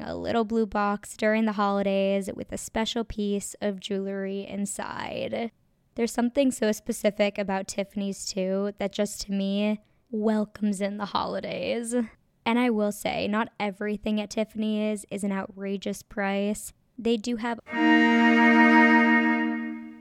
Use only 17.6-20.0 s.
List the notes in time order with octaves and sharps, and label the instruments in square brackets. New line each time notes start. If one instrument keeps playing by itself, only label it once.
[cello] A#3 D#4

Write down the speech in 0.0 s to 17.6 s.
a little blue box during the holidays with a special piece of jewelry inside. There's something so specific about Tiffany's, too, that just to me welcomes in the holidays. And I will say, not everything at Tiffany's is an outrageous price they do have